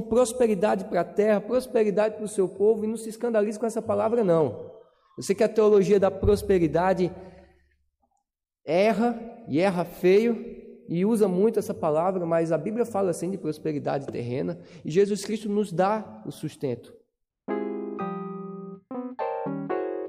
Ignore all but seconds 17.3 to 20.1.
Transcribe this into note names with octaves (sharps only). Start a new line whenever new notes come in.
G#3 C4 E4 F4 G4 G#4
F3 G3 G4 D#6
B3 C4
A#4 C5 C#5 D#5 G5 A5
D#3 G3 C#4
E4 F#4 G#4 A#4 C5 C#5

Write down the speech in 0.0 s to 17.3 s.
prosperidade para a terra, prosperidade para o seu povo, e não se escandalize com essa palavra, não. Eu sei que a teologia da prosperidade erra e erra feio e usa muito essa palavra, mas a Bíblia fala assim de prosperidade terrena e Jesus Cristo nos dá o sustento.